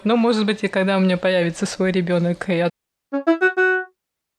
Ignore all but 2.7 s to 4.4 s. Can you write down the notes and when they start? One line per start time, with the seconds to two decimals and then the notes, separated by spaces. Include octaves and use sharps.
3.13 C#4
3.27 E4
3.42 F#4
3.57 F#4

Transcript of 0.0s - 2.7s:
но может быть, и когда у меня появится свой ребенок, я